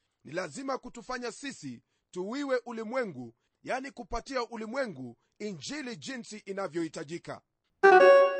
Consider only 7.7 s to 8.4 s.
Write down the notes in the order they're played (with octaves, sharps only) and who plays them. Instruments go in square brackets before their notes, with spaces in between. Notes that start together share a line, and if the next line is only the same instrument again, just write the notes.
[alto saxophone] G4
F#4
C#5